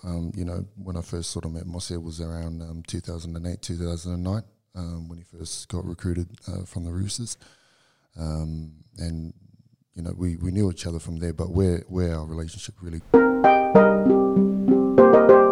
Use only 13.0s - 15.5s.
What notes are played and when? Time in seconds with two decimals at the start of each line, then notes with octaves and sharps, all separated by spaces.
13.14 C4 A#4
13.44 G4 D#5 G5
13.75 G3 A#4 D#5
14.06 C4 G4
14.36 G3
14.68 C4 G4
14.98 A#3 G4 C5
15.13 A#4 D#5
15.29 G4 C5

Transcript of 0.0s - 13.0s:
Um, you know, when I first sort of met Mossy, it was around um, 2008, 2009, um, when he first got recruited uh, from the Roosters. Um, and, you know, we, we knew each other from there, but where, where our relationship really